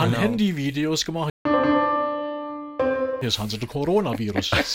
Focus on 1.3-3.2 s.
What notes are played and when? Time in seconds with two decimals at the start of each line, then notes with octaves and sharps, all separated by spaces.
1.45 D4
1.54 C4
1.63 D4
2.79 C4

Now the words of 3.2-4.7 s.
Jetzt haben sie den Coronavirus.